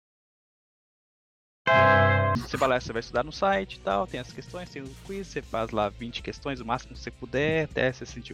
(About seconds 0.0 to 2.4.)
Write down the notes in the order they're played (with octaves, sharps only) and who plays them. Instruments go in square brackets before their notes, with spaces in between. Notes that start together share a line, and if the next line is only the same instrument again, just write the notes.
[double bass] G2 C3 [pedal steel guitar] C5 [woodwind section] E5 G#5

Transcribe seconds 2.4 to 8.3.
você vai lá, você vai estudar no site e tal, tem as questões, tem o quiz, você faz lá 20 questões, o máximo que você puder, até você se sentir